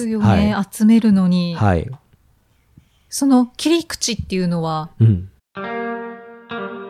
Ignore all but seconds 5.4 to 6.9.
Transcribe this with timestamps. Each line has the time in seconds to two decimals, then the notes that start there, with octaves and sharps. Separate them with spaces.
5.57 G3
5.64 A#3
6.51 A#3
6.58 G3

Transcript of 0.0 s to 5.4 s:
すよね、集めるのに、はい。はい。その切り口っていうのはうん。